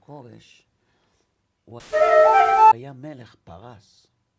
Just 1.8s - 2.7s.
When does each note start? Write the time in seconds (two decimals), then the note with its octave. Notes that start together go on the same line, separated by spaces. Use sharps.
1.93 A4 D#5
2.01 F5
2.09 D#5
2.25 A5
2.32 G5
2.40 F5
2.46 G5
2.56 A5